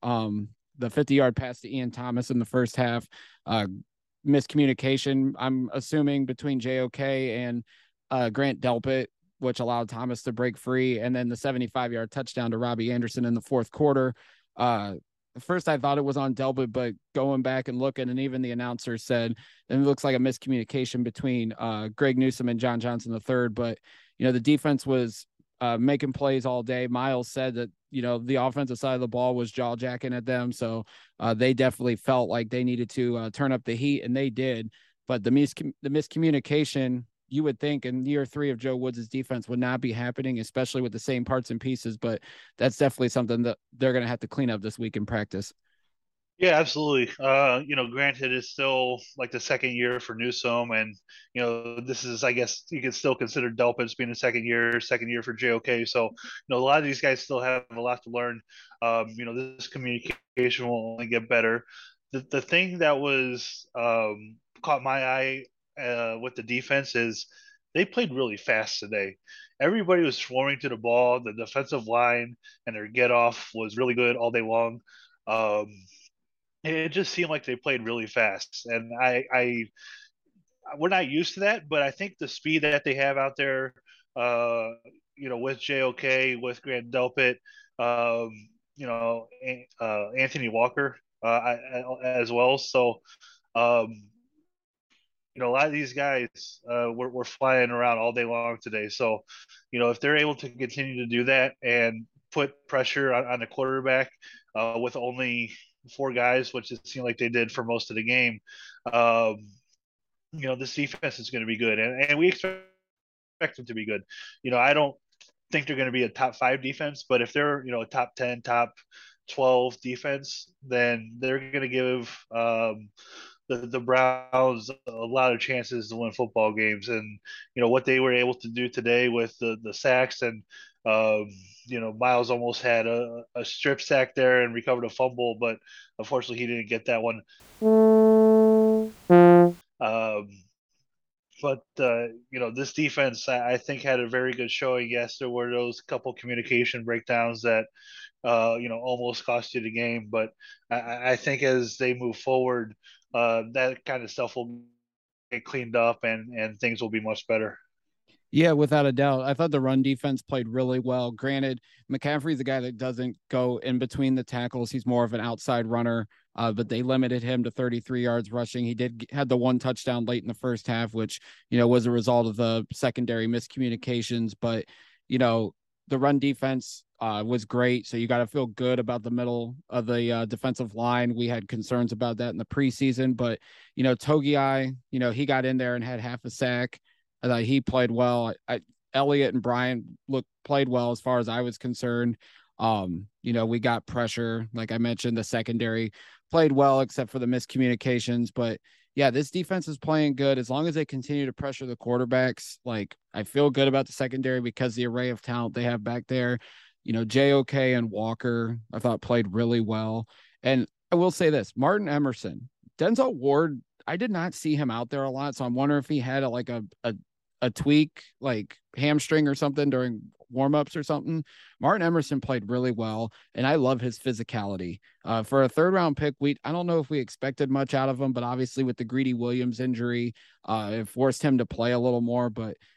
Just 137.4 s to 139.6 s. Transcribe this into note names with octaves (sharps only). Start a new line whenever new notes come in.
A3
F3